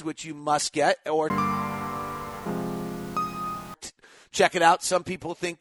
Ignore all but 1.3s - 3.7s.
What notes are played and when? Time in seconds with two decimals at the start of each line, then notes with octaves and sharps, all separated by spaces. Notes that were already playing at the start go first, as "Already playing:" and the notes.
Already playing: G2 D3 G3 A#3 C6
1.38 D6
2.46 C3 F3 G#3
3.17 D#6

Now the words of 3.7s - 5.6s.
t- check it out. Some people think